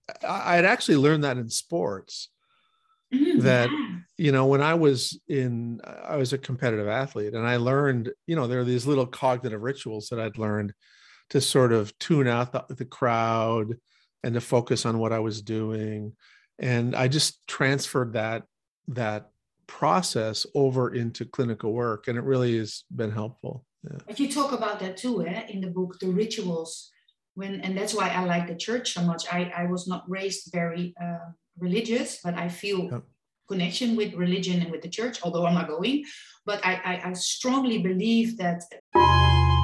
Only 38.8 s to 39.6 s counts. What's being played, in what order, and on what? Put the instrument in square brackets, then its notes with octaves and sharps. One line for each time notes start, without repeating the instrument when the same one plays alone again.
[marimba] E2 C3 [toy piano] F4 [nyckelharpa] G#5 C6